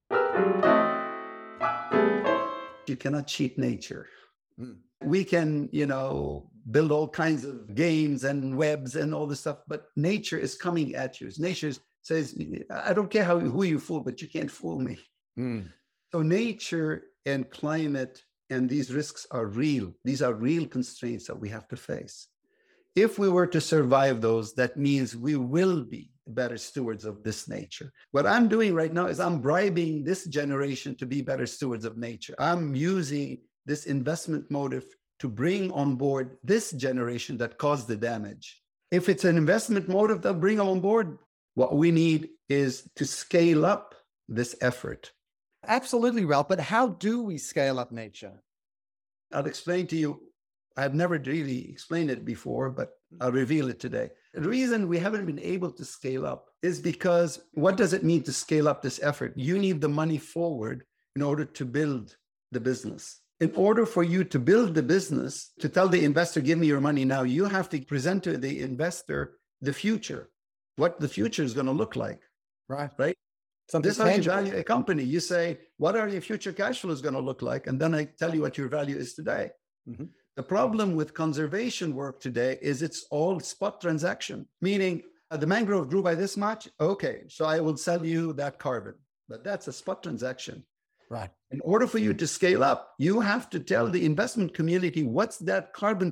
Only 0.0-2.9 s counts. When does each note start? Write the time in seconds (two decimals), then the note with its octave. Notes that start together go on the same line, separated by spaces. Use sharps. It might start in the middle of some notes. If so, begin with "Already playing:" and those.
0.11 G4 G#4 A#4 B4 E6 F6
0.33 F#3 G3 F4 F#4 G#4 A4
0.63 A3 C4 E4 F#4 C#5 D#5
1.61 E5 F5 G#5 D6 E6 F#6
1.91 G3 A3 B3 G#4 A4
2.24 E4 C5 C#5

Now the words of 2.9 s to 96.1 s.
you cannot cheat nature. Mm. We can, you know, build all kinds of games and webs and all this stuff, but nature is coming at you. Nature says, I don't care how who you fool, but you can't fool me. Mm. So nature and climate and these risks are real. These are real constraints that we have to face. If we were to survive those, that means we will be better stewards of this nature. What I'm doing right now is I'm bribing this generation to be better stewards of nature. I'm using this investment motive to bring on board this generation that caused the damage. If it's an investment motive, they'll bring them on board. What we need is to scale up this effort Absolutely, Ralph. But how do we scale up nature? I'll explain to you. I've never really explained it before, but I'll reveal it today. The reason we haven't been able to scale up is because what does it mean to scale up this effort? You need the money forward in order to build the business. In order for you to build the business, to tell the investor, give me your money now, you have to present to the investor the future, what the future is going to look like. Right. Right. Something this is how you value a company. You say, what are your future cash flows going to look like? And then I tell you what your value is today. Mm-hmm. The problem with conservation work today is it's all spot transaction, meaning uh, the mangrove grew by this much. Okay, so I will sell you that carbon, but that's a spot transaction. Right. In order for you to scale up, you have to tell the investment community what's that carbon